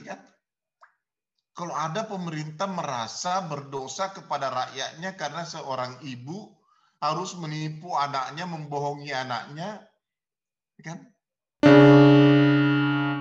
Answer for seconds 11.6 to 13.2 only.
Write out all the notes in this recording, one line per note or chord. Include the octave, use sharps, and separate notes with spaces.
C#3 D4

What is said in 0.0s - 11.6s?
kan? Kalau ada pemerintah merasa berdosa kepada rakyatnya karena seorang ibu harus menipu anaknya, membohongi anaknya, kan?